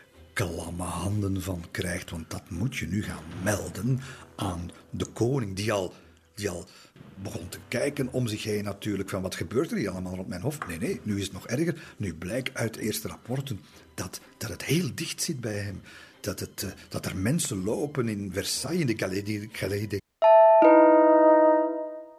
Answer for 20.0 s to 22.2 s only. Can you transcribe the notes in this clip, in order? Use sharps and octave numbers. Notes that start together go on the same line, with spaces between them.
E5 A5
D#4 E4 B4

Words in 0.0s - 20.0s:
klamme handen van krijgt. Want dat moet je nu gaan melden aan de koning, die al, die al begon te kijken om zich heen natuurlijk van wat gebeurt er hier allemaal rond mijn hof. Nee, nee, nu is het nog erger. Nu blijkt uit eerste rapporten dat, dat het heel dicht zit bij hem. Dat, het, uh, dat er mensen lopen in Versailles, in de Calais de, Calais de